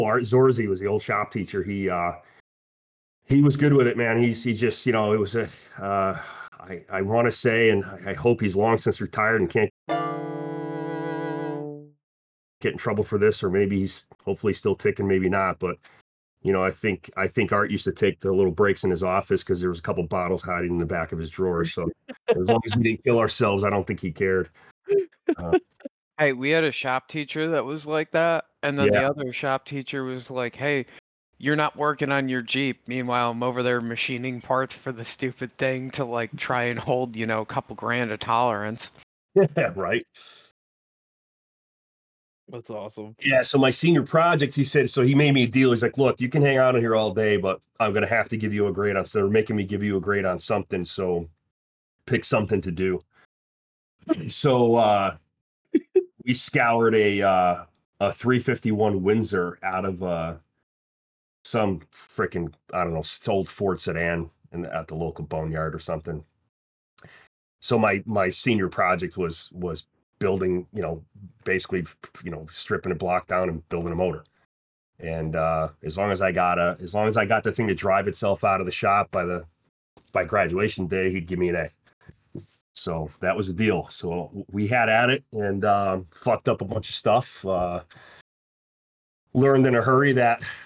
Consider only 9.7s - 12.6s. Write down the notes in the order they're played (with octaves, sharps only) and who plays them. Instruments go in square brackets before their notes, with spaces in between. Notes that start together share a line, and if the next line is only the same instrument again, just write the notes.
[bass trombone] D3 [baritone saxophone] E3 [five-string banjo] D5 F5